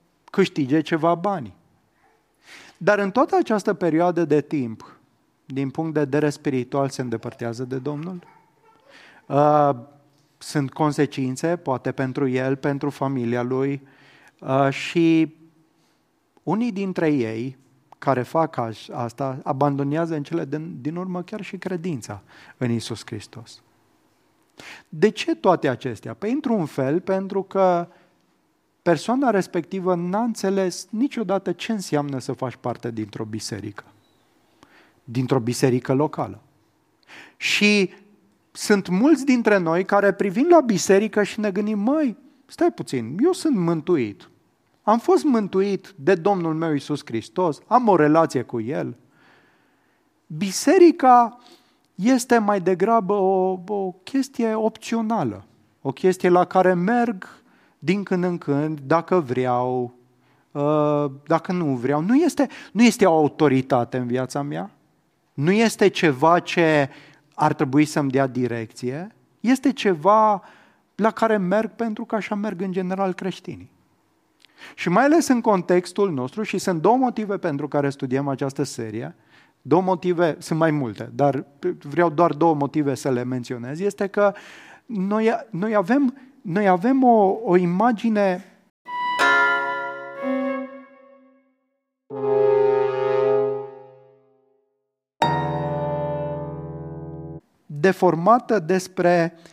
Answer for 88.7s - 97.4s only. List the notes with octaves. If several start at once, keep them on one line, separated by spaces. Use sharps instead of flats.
B5
C#3 F4
C4 C#5
C3 G#4
E2 D3 D4 A#5 F6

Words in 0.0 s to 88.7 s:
câștige ceva bani. Dar în toată această perioadă de timp, din punct de vedere spiritual, se îndepărtează de Domnul? Uh, sunt consecințe, poate pentru el, pentru familia lui uh, și unii dintre ei care fac asta abandonează în cele din, din urmă chiar și credința în Isus Hristos. De ce toate acestea? Păi, într-un fel, pentru că persoana respectivă n-a înțeles niciodată ce înseamnă să faci parte dintr-o biserică, dintr-o biserică locală. Și sunt mulți dintre noi care privim la biserică și ne gândim, măi, stai puțin, eu sunt mântuit. Am fost mântuit de Domnul meu Isus Hristos, am o relație cu El. Biserica este mai degrabă o, o chestie opțională, o chestie la care merg din când în când, dacă vreau, uh, dacă nu vreau. Nu este, nu este o autoritate în viața mea, nu este ceva ce ar trebui să-mi dea direcție, este ceva la care merg pentru că așa merg în general creștinii. Și mai ales în contextul nostru, și sunt două motive pentru care studiem această serie, două motive, sunt mai multe, dar vreau doar două motive să le menționez, este că noi, noi avem, noi avem o, o imagine